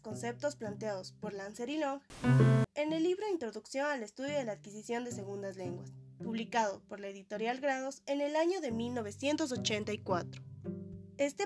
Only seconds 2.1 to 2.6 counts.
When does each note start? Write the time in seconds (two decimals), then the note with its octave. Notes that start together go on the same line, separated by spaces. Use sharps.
2.24 C3 B3
2.40 A3